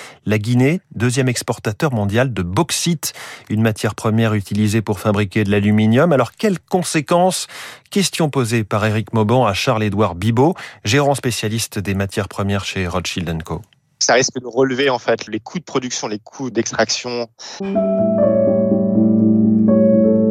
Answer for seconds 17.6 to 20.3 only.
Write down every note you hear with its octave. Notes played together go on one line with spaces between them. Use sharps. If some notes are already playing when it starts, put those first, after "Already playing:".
Already playing: G3
G3 E5
A2 E5
D5
A2 C#5
G3
G3
A2
A2
G3
G3 C#5
A2
A4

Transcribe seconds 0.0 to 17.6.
La Guinée, deuxième exportateur mondial de bauxite, une matière première utilisée pour fabriquer de l'aluminium. Alors, quelles conséquences? Question posée par Eric Mauban à Charles-Édouard Bibot, gérant spécialiste des matières premières chez Rothschild Co. Ça risque de relever en fait les coûts de production, les coûts d'extraction